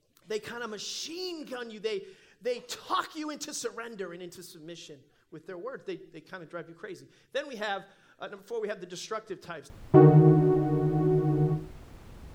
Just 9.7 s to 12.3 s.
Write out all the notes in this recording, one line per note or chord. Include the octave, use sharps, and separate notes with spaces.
D3 D#3 F#4